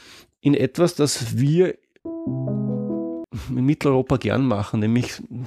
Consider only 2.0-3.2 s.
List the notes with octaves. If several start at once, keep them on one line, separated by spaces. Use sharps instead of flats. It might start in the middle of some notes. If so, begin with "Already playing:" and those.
E4
C3
G#3
B3
E4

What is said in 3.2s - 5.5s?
in Mitteleuropa gern machen, nämlich